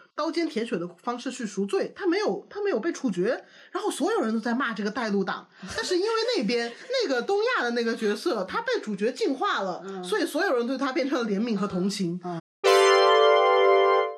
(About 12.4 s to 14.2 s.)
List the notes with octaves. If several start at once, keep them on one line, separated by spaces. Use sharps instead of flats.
G4 A4 B4 D5 F5 C6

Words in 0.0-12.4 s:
刀尖舔血的方式去赎罪。他没有，他没有被处决，然后所有人都在骂这个带路党， 但是因为那边那个东亚的那个角色，他被主角净化了，所以所有人对他变成了怜悯和同情。